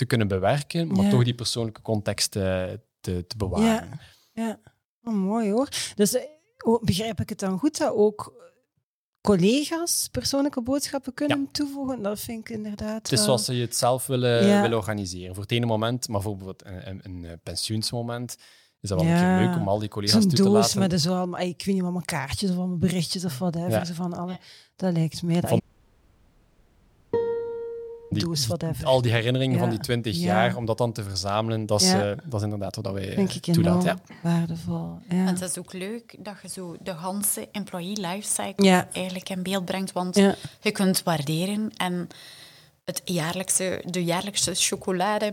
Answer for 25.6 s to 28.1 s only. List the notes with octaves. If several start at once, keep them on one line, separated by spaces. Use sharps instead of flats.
A#4